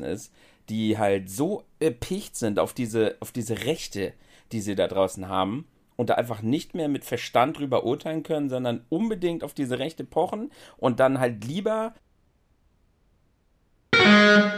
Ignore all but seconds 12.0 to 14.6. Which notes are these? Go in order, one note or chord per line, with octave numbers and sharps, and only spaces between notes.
A#4
F#4
G#3